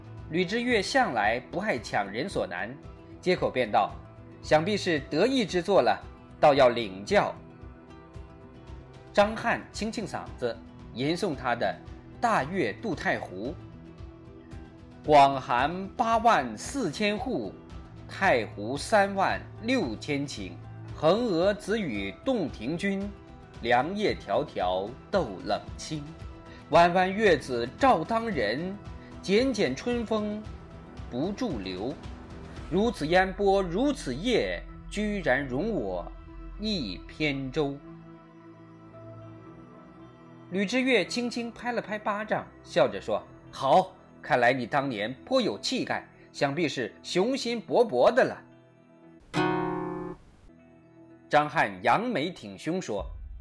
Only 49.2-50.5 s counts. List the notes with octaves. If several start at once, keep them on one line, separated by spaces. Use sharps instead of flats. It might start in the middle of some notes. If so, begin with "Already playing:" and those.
C#3 F3 D#4 F#4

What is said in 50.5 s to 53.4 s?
张翰扬眉挺胸说